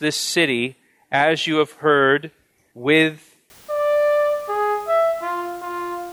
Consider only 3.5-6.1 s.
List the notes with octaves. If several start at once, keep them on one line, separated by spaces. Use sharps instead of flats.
D5
G#4
E5
F4
F4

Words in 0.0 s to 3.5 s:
this city, as you have heard, with